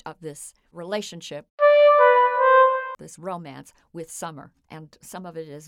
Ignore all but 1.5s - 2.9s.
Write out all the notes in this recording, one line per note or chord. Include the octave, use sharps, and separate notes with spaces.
D5
B4
C5